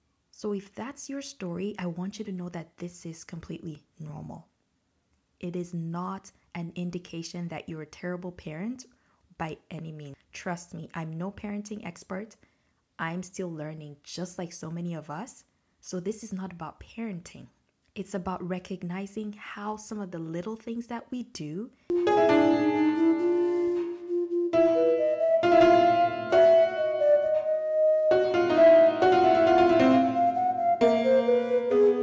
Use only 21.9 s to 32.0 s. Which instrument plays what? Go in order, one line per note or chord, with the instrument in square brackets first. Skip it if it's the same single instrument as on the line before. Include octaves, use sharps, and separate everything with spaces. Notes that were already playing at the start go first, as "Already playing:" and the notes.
Already playing: [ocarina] F4
[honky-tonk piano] G#4
E4
[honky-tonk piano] D4 [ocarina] E4
[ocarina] E4
D#4
D#4
E4
F4
F4
F4
[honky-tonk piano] E4 [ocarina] F4
[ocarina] B4
D#5
E5
[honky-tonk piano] F4 [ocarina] F5
[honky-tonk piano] E4
F4
[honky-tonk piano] F#4 [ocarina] E5
[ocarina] D#5
D5
D#5
D#5
[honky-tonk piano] F#4
F4
D#4
[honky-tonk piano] E4 [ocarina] E5
[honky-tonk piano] F#4 [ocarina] F#5
[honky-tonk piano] F4
E4
E4
F4
F4
E4
C4
[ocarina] F5
F5
F#5
F5
[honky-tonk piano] A#3 [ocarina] E5
[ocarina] C5
B4
[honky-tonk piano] B3 [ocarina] G#4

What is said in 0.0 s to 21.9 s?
So, if that's your story, I want you to know that this is completely normal. It is not an indication that you're a terrible parent by any means. Trust me, I'm no parenting expert. I'm still learning, just like so many of us. So, this is not about parenting. It's about recognizing how some of the little things that we do,